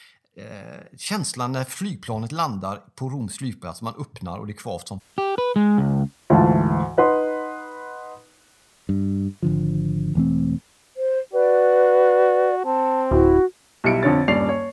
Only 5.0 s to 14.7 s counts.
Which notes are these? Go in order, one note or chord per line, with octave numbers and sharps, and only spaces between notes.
G4
B4
G#3
C#2
D2 G#2 E3 F4 A5
D#4 B4 F#5 C6
G2
G#1 D3 F3
E1 E3 A3 C4
C5
F#4 B4 D5
C4 A5
D1 E4 F#4
B1 G3 E4 C#7 D7
F2 D3 C#5 A6
D#1 G2 C#4 D5 C7 F7
C#5